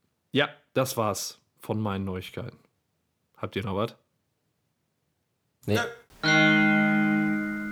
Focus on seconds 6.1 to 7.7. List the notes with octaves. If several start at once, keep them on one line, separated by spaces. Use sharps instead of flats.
D#3 G#3 F6 F#6 C7